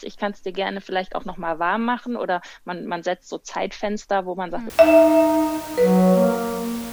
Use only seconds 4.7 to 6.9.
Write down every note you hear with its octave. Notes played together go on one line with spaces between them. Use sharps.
D#4 E5
F#3 B4
A#3